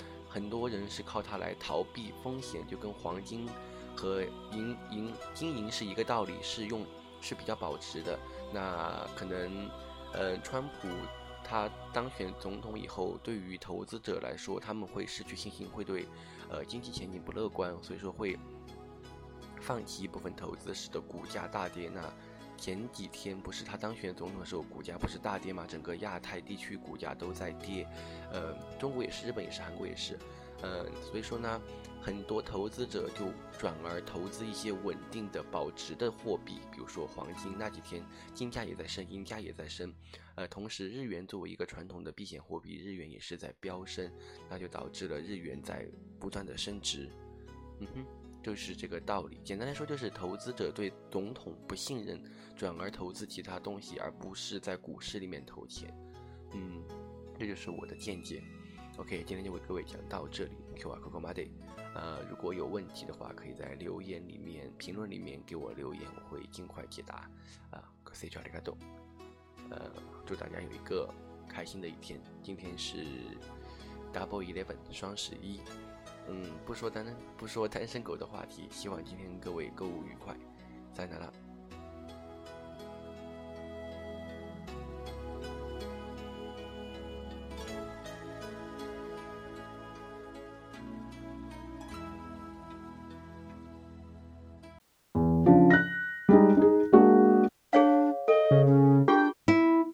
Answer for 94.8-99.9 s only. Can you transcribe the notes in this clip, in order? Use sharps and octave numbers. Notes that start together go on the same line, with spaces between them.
E2
C#3 F3 D4
F#6 A#6
G3 G#3 D#4
D#4 G#4
G#3 A#3 D4 F#4 G#4
D4 G#4 C#5 F5
A4 D#5
C#3
C#4
D4 F4 G4 G#4 G5
E4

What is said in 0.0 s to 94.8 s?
很多人是靠它来逃避风险，就跟黄金。和银银金银是一个道理，是用是比较保值的。那可能，呃，川普他当选总统以后，对于投资者来说，他们会失去信心，会对，呃，经济前景不乐观，所以说会放弃一部分投资，使得股价大跌。那前几天不是他当选总统的时候，股价不是大跌吗？整个亚太地区股价都在跌，呃，中国也是，日本也是，韩国也是。嗯，所以说呢，很多投资者就转而投资一些稳定的、保值的货币，比如说黄金。那几天金价也在升，银价也在升。呃，同时日元作为一个传统的避险货币，日元也是在飙升，那就导致了日元在不断的升值。嗯哼，就是这个道理。简单来说，就是投资者对总统不信任，转而投资其他东西，而不是在股市里面投钱。嗯，这就是我的见解。OK，今天就为各位讲到这里。Q R C O C O m a d y 呃，如果有问题的话，可以在留言里面、评论里面给我留言，我会尽快解答。啊，谢谢大家懂。呃，祝大家有一个开心的一天。今天是 Double Eleven 双十一。嗯，不说单身不说单身狗的话题，希望今天各位购物愉快。再见了。